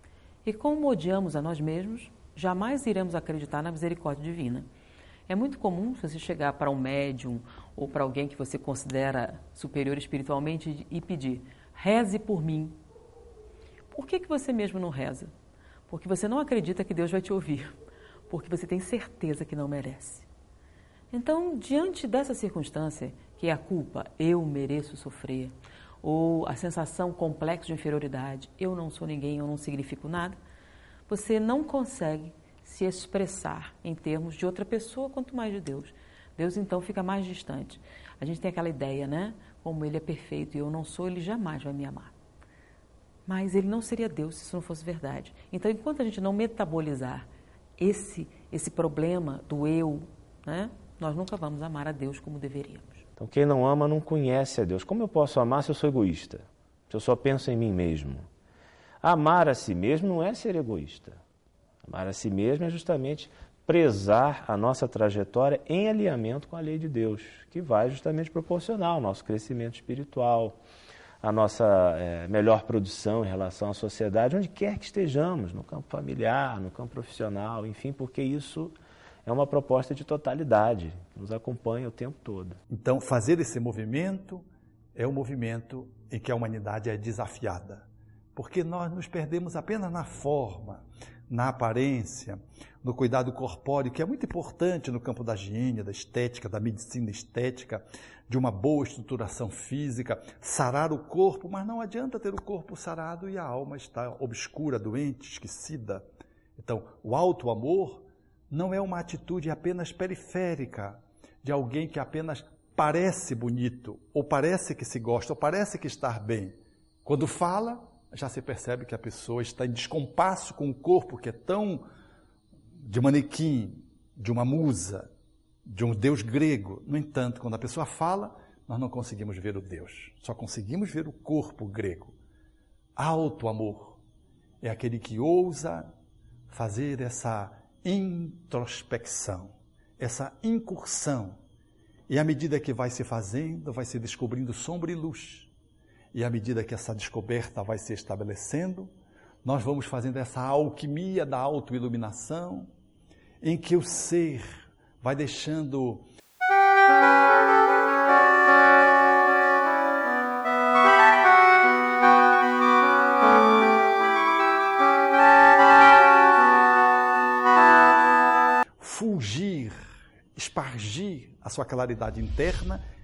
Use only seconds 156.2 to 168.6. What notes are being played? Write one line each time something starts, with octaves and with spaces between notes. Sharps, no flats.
F#5
G4 G5
G5
C#4
B4
G4 A4
A4
C#4 B4
C#5
F#4 D5
C#4
F#4
C#4
E4
B3
B3 E5
C#6
G4 B5
A5
G5
F#4 F#5
B3
F#4 G5
G5
C#6
B3 B5
D6
C#4
A3
G4
E4 B5
C#6
D6
G4 E6
D6
C#4 D6
G5
G4 A5
C#4 B5
A5
G5
A5
F#4
B3
F#4
B3
B5
E4 A5
B3
B3